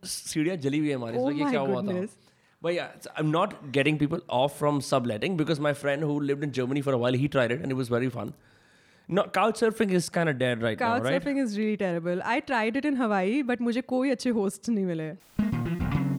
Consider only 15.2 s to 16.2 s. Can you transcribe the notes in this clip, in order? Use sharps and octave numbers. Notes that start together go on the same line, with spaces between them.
G#3 A#3
A#2 D#3
E3 F3
D#1 B1 E2
C#3 F#3 A#3 C4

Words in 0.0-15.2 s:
सीढ़ियाँ जली हुई है हमारी Oh so, ये my क्या हुआ था goodness. But yeah, it's- I'm not getting people off from subletting because my friend who lived in Germany for a while, he tried it and it was very fun. No, couch surfing is kind of dead right Couch now, right? surfing is really terrible. I tried it in Hawaii, but मुझे कोई अच्छे hosts नहीं मिले.